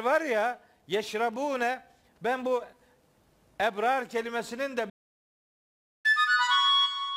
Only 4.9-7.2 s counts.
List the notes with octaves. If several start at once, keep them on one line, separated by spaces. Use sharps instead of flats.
A6
D#6
F#6
B5
C#6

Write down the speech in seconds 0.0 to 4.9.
var ya yeşrabune ben bu ebrar kelimesinin de